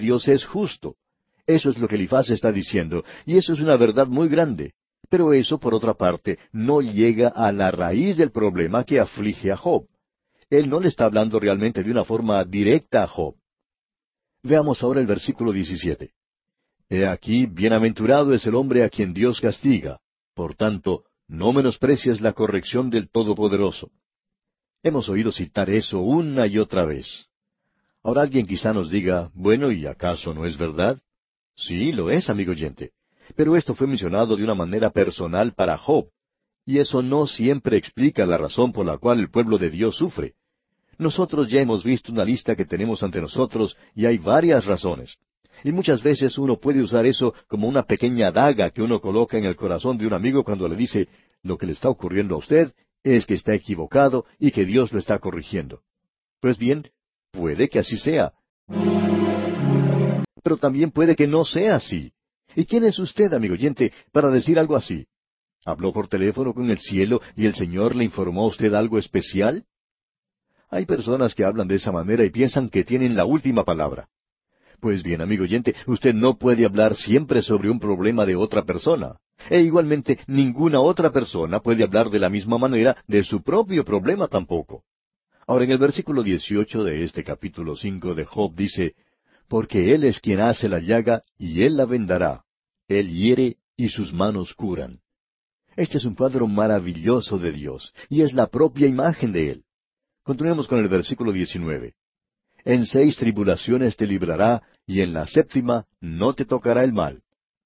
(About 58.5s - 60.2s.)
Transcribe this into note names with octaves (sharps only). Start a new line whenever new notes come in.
G2 F3 G#3 E4 F4
C#3 F3 G3 G#3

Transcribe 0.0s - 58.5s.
Dios es justo. Eso es lo que Elifaz está diciendo, y eso es una verdad muy grande. Pero eso, por otra parte, no llega a la raíz del problema que aflige a Job. Él no le está hablando realmente de una forma directa a Job. Veamos ahora el versículo 17. He aquí, bienaventurado es el hombre a quien Dios castiga. Por tanto, no menosprecies la corrección del Todopoderoso. Hemos oído citar eso una y otra vez. Ahora alguien quizá nos diga, bueno, ¿y acaso no es verdad? Sí, lo es, amigo oyente. Pero esto fue mencionado de una manera personal para Job, y eso no siempre explica la razón por la cual el pueblo de Dios sufre. Nosotros ya hemos visto una lista que tenemos ante nosotros y hay varias razones. Y muchas veces uno puede usar eso como una pequeña daga que uno coloca en el corazón de un amigo cuando le dice, lo que le está ocurriendo a usted es que está equivocado y que Dios lo está corrigiendo. Pues bien, puede que así sea,